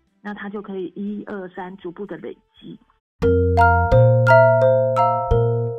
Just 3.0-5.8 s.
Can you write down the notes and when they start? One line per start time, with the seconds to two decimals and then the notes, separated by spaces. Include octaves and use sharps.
3.22 F2 A#4
3.57 F5 A#5 F6
3.92 A#2 C5
4.27 E5 A#5 F6
4.62 C5
4.97 F5 A#5 E6
5.31 A#2 A#4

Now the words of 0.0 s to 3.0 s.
那他就可以一二三逐步的累积。